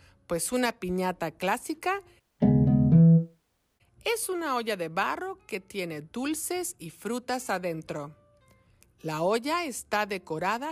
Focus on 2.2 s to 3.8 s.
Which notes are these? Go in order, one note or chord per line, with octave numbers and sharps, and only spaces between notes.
E1 D#2 C#3 G#3 B3
G#3 B3
E3